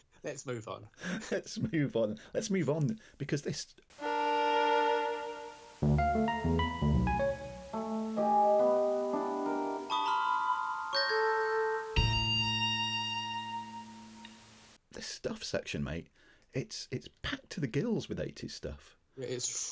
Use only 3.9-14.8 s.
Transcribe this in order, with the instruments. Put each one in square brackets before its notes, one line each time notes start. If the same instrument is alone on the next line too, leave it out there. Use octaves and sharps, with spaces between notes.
[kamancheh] D4 A#4
[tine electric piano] D2
F5
A3
A#5
E2
B5
D2
B1
G#5
C#5
[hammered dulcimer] A3
G4 D#5 G#5
B3
D4 E4
A#4
[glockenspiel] A5 C#6 D#6 [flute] B5
[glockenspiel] A#5 C6 F6
[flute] C#5 [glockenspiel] C#6 G6 A#6
[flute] A4 [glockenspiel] G#6
[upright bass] A2 A3 [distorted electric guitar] A#5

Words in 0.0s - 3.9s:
let's move on. let's move on. Let's move on because this